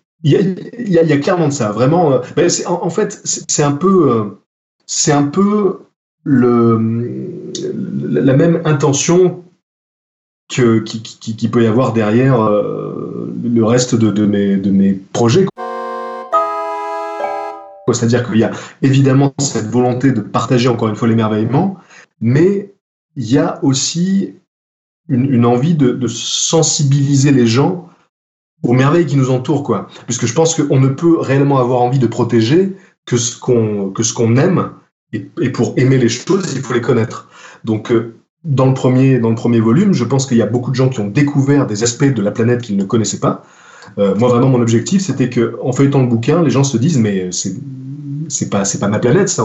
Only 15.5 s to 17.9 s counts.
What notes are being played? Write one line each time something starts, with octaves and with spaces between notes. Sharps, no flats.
A#3 F#4 C5
E4 G#4 E5 D#6
D5 G5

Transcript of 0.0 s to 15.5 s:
il y, a, clairement de ça, vraiment. Euh, en, fait, c'est un peu, c'est un peu la même intention que, qui, peut y avoir derrière euh, le reste de, mes, de mes projets.